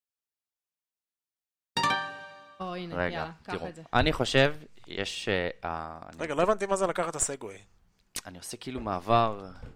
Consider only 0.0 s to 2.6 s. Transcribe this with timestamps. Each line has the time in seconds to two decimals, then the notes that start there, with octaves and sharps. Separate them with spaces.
1.77 A#5
1.83 D5
1.90 G5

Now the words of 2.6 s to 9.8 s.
או, הנה, רגע, יאללה, קח. את זה. אני חושב, יש... אה, אה, רגע, לא הבנתי מה זה לקחת את הסגווי. אני עושה כאילו מעבר,